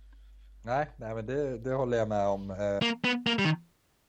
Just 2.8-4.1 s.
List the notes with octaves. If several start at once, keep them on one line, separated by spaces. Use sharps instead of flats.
A#3
B3
A#3
G3
D#3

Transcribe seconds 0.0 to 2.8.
Nej, nej men det, det håller jag med om.